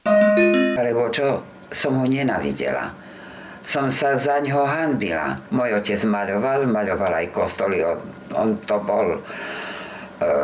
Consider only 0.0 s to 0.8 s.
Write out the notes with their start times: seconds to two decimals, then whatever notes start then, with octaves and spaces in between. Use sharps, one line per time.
0.06 G#3 D#5
0.21 G#3
0.37 F4
0.54 C4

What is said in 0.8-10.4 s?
alebo čo, som ho nenavidela. Som sa za ňo hanbila. Môj otec maľoval, maľoval aj kostoly. On, on to bol e,